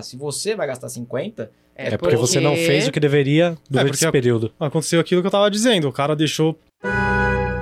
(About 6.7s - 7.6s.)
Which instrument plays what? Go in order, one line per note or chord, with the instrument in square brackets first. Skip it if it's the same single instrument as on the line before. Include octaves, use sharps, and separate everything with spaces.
[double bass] B1 F#2 [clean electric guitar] G3 [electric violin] G#4 G#5 [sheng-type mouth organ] B4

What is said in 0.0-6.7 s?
Se você vai gastar 50, É porque você não fez o que deveria durante porque esse período. Aconteceu aquilo que eu tava dizendo, o cara deixou